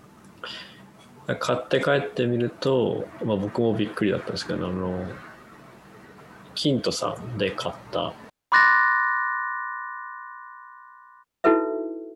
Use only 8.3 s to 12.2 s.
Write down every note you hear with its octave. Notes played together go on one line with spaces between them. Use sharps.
B5 C6 D6 F#6 A6 A#6
D#4 E4 F#4 A4 B4 E5